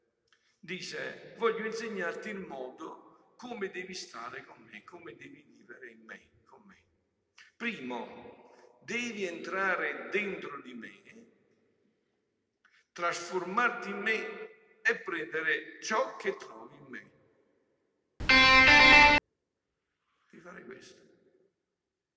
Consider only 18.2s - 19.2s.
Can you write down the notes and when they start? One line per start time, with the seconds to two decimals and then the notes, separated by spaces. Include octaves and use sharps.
18.30 C4
18.68 D4
18.80 C4
18.93 D4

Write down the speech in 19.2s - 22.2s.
Devi fare questo.